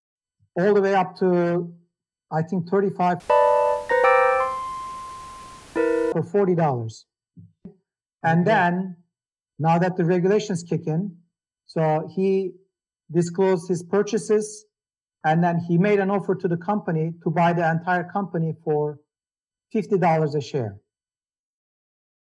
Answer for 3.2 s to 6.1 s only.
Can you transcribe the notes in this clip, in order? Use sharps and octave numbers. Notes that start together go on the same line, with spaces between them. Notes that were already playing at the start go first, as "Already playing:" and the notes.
B4 D5 D#5 A5 B5
B4 C5 A#5 A#6
C5 G5 D6 E6 A6 D7
C6
E4 A#4 B4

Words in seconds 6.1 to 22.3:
or $40. And then now that the regulations kick in, so he disclosed his purchases and then he made an offer to the company to buy the entire company for $50 a share.